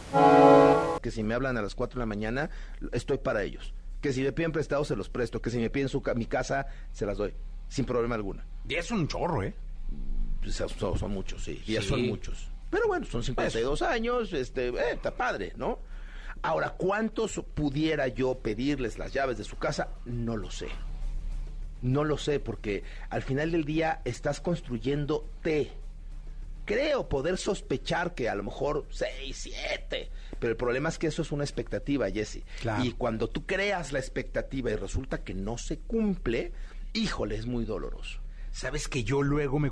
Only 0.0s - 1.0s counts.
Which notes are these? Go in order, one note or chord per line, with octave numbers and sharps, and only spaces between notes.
D3 E3 C#4